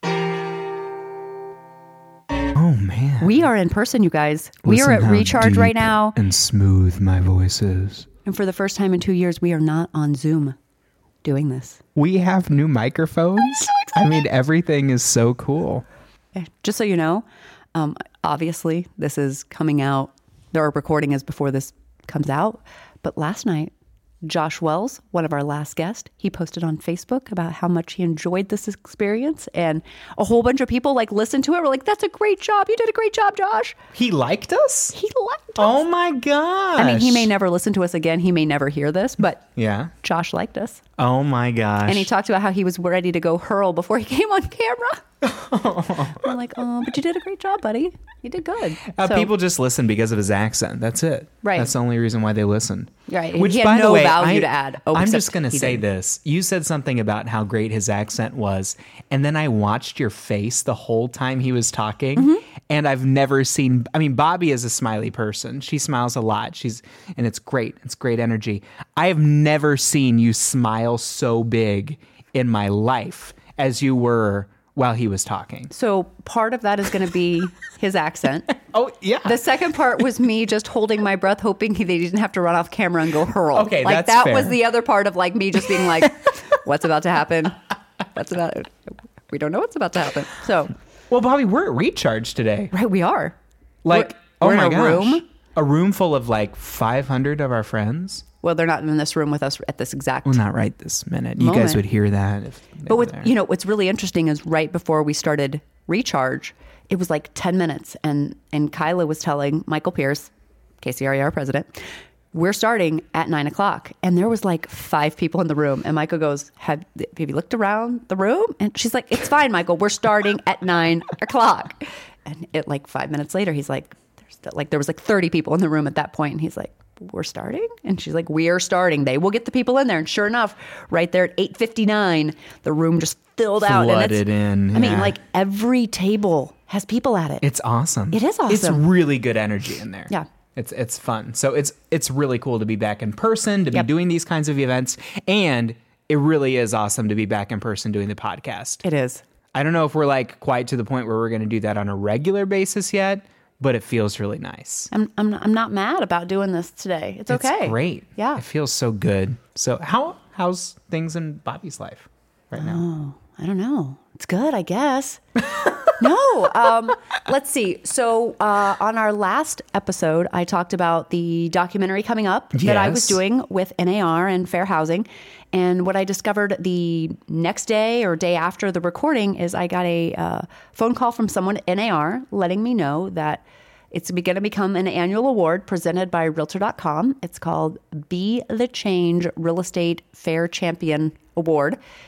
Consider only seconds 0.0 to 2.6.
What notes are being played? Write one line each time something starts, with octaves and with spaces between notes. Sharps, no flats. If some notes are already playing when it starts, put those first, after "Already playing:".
C3 E3 G4 A#4 G5 B5
A#1 C#3 C4 C#5 A#5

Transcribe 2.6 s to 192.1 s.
Oh man, we are in person, you guys. we Listen are at how Recharge deep right now. and smooth my voice is. And for the first time in two years, we are not on Zoom doing this. We have new microphones. I mean, everything is so cool. Just so you know, um, obviously, this is coming out. Our recording is before this comes out. But last night, Josh Wells, one of our last guests, he posted on Facebook about how much he enjoyed this experience, and a whole bunch of people like listened to it. Were like, "That's a great job! You did a great job, Josh." He liked us. He liked oh us. Oh my gosh! I mean, he may never listen to us again. He may never hear this, but Yeah. Josh liked us. Oh my gosh. And he talked about how he was ready to go hurl before he came on camera. I'm like, oh, but you did a great job, buddy. You did good. Uh, So- people just listen because of his accent. That's it. Right. That's the only reason why they listen. Right. Which, He had by the no way, value I, to add. Oh, I'm except just going to he say did. this. You said something about how great his accent was, and then I watched your face the whole time he was talking, Mm-hmm. And I've never seen. I mean, Bobbi is a smiley person. She smiles a lot. She's and it's great. It's great energy. I have never seen you smile so big in my life as you were while he was talking. so part of that is going to be his accent. Oh yeah. The second part was me just holding my breath, hoping he, they didn't have to run off camera and go hurl. Okay, like that fair. was the other part of like me just being like, "What's about to happen? What's about? We don't know what's about to happen." So, well, Bobbi, we're at Recharge today. right, we are. Like, We're- oh we're in my a gosh. room? A room full of like 500 of our friends. Well, they're not in this room with us at this exact Well, not right this minute. You guys would hear that if. But what, you know, what's really interesting is right before we started recharge, it was like ten minutes, and and Kyla was telling Michael Pierce, KCRAR president, we're starting at nine o'clock, and there was like five people in the room, and Michael goes, "Have have you looked around the room?" And she's like, "It's fine, Michael. We're starting at nine o'clock." And it like five minutes later, he's like, "There's still, like there was like thirty people in the room at that point," and he's like. We're starting, and she's like, "We are starting." They will get the people in there, and sure enough, right there at eight fifty nine, the room just filled out. and Flooded it's, in, I mean, like every table has people at it. It's awesome. It is awesome It's really good energy in there. Yeah. It's it's fun. So it's it's really cool to be back in person, to be doing these kinds of events, and it really is awesome to be back in person doing the podcast. it is. I don't know if we're like quite to the point where we're going to do that on a regular basis yet, but it feels really nice. I'm, I'm, not, I'm not mad about doing this today. It's okay. It's great. Yeah. It feels so good. So how how's things in Bobbi's life right now? Oh, I don't know. It's good, I guess. no. Um, let's see. So, uh, on our last episode, I talked about the documentary coming up that I was doing with NAR and Fair Housing. And what I discovered the next day or day after the recording is I got a uh, phone call from someone at NAR letting me know that it's going to become an annual award presented by Realtor.com. It's called Be the Change Real Estate Fair Champion Award.